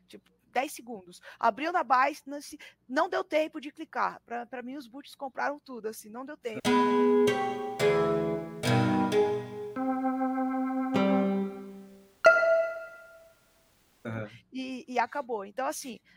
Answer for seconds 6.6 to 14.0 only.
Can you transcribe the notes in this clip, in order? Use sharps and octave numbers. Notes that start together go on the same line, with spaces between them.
G#3 B3
G4 C#5
D2 E3 G#4
G2 B2 D#3
G#3
C4
G3
E5 F6